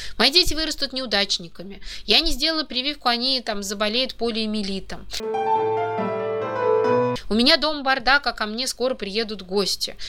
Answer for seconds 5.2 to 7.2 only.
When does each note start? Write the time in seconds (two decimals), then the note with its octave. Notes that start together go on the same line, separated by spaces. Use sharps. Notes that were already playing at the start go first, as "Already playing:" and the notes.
Already playing: A3
5.34 G5
5.46 A5
5.55 A2 G5
5.77 F5
5.98 G3 E5
6.19 D5
6.41 A2 C5
6.55 B4
6.62 A4
6.84 B2 B4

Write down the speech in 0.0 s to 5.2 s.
Мои дети вырастут неудачниками. Я не сделала прививку, они там заболеют полиэмилитом.